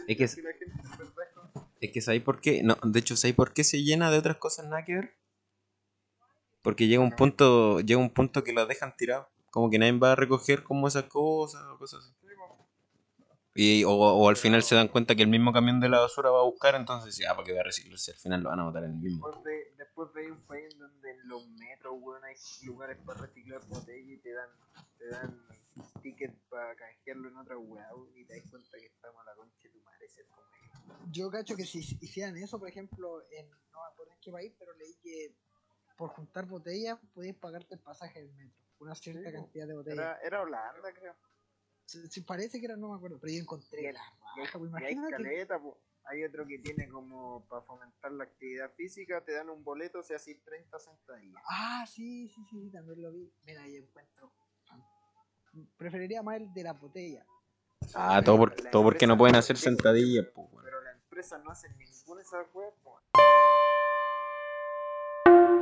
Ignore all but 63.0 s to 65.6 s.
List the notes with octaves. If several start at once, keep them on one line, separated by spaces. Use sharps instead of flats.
D5 C6
F4